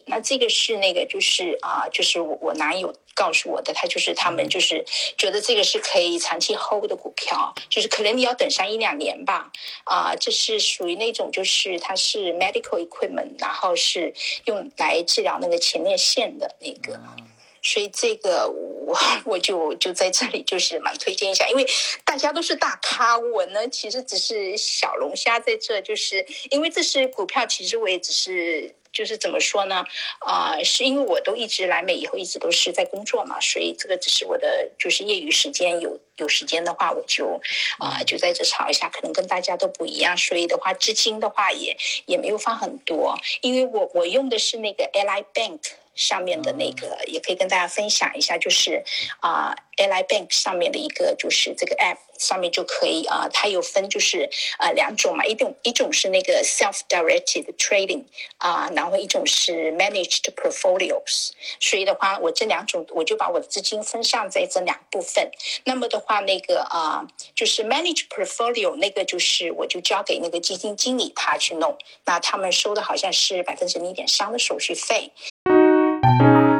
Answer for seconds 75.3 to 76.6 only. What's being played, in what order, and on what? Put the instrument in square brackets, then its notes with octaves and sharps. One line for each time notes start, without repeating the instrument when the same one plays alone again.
[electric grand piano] D#4 F#4
[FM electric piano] B2 A5 [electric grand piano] G5
[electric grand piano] C#4 D#4 G#4
[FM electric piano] A#5 D#6 E6